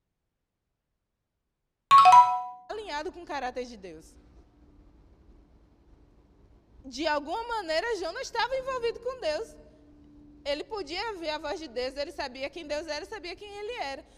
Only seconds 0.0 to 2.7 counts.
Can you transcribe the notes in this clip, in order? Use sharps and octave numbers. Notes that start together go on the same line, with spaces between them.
C#6
E6
F#5
B5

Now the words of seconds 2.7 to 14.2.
alinhado com o caráter de Deus de alguma maneira, Jonas estava envolvido com Deus. Ele podia ver a voz de Deus, ele sabia quem Deus era, sabia quem ele era.